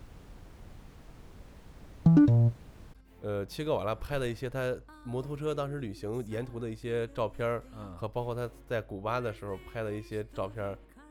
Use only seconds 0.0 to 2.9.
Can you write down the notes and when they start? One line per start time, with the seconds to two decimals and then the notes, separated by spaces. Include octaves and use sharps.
2.06 E3
2.17 D4
2.28 A#2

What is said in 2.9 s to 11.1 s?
呃，切格瓦拉拍的一些他摩托车当时旅行沿途的一些照片儿，嗯，和包括他在古巴的时候拍的一些照片儿，